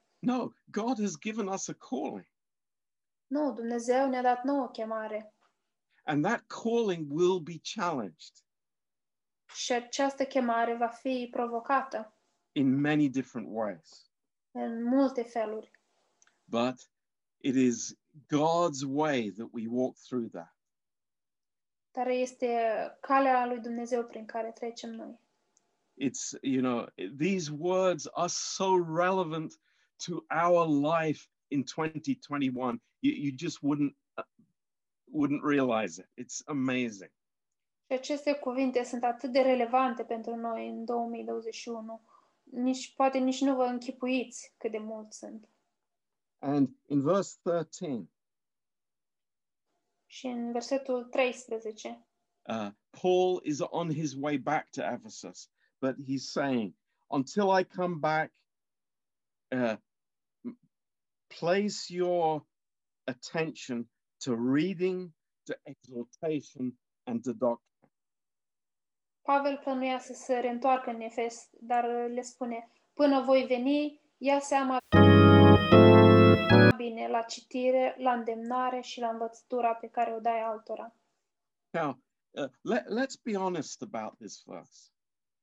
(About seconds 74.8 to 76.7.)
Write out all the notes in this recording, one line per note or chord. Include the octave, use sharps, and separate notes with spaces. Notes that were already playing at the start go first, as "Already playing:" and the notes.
G2 E3 G#3 C#4 D#5
G#2 F3 A3 C4 E5
A2 F#3 B3 D4 G#5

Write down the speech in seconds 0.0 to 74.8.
No, God has given us a calling. Nu, Dumnezeu ne-a dat nouă chemare. And that calling will be challenged Și această chemare va fi provocată in many different ways. în multe feluri. But it is God's way that we walk through that. Dar este calea lui Dumnezeu prin care trecem noi. It's, you know, these words are so relevant to our life in 2021. You, you just wouldn't uh, wouldn't realize it. It's amazing. Și aceste cuvinte sunt atât de relevante pentru noi în 2021. Nici, poate nici nu vă închipuiți cât de mult sunt. And in verse 13, Și în versetul 13, uh, Paul is on his way back to Ephesus, but he's saying, until I come back, uh, place your attention to reading, to exhortation, and to doctrine. Pavel plănuia să se reîntoarcă în Efes, dar le spune, până voi veni, ia seama